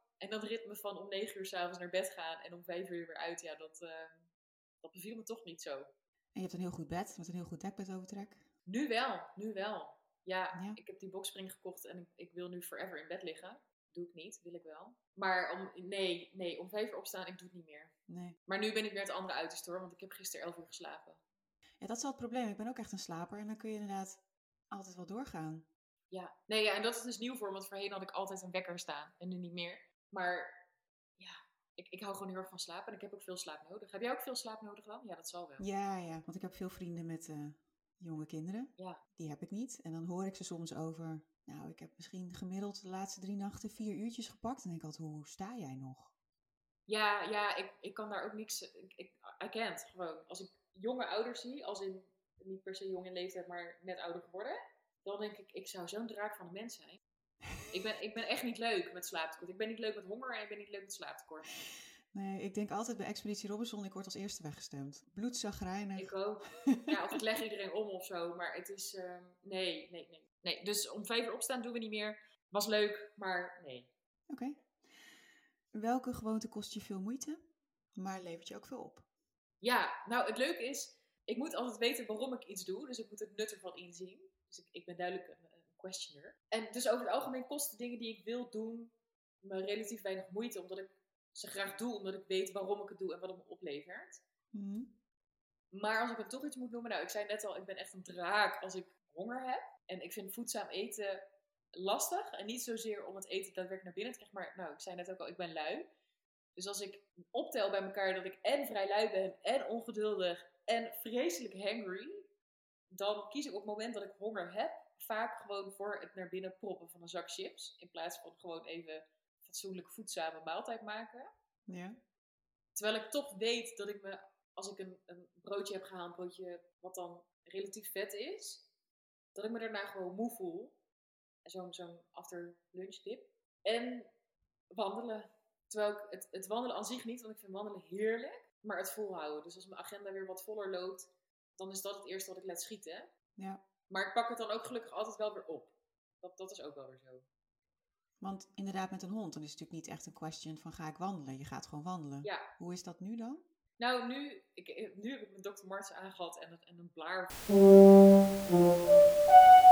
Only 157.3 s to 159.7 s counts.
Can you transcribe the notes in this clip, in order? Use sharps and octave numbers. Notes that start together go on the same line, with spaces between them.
G3
F3
D5
F#5